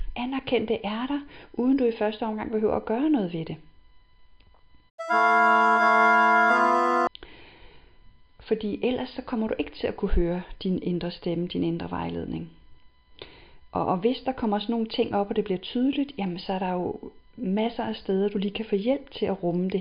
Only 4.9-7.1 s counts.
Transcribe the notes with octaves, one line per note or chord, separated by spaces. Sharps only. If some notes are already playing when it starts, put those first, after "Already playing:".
E5
A3 E4 F5
A3 E4
B3 F4 E5